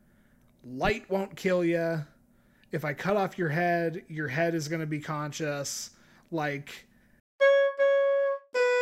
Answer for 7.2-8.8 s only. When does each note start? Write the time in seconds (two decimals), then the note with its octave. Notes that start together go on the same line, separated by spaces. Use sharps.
7.41 C#5
7.79 C#5
8.55 B4